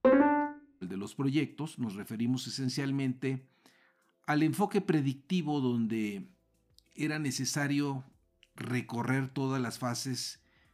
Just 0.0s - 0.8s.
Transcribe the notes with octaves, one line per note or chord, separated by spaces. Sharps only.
C4
C#4
D4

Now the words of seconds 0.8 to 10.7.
el de los proyectos. Nos referimos esencialmente al enfoque predictivo donde era necesario recorrer todas las fases